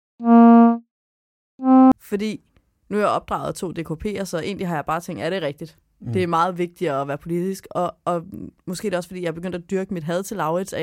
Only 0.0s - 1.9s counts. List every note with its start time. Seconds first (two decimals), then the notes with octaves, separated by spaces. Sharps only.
0.22 A#3
1.62 C4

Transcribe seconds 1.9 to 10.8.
Fordi nu er jeg opdraget af to DKP'er, så egentlig har jeg bare tænkt, er det rigtigt? Mm. Det er meget vigtigere at være politisk, og, og måske er det også, fordi jeg er begyndt at dyrke mit had til Laurits, at